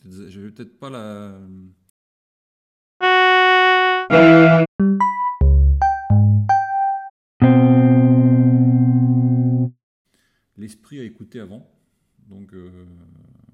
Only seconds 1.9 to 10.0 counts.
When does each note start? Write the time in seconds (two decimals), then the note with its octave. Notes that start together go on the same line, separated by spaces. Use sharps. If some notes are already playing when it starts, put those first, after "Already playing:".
3.03 F#4
4.11 E3 F5
4.80 G3
5.00 B5
5.41 C#2
5.82 G5
6.10 G#2
6.49 G5
7.42 B2 C4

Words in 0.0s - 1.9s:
J'avais peut-être pas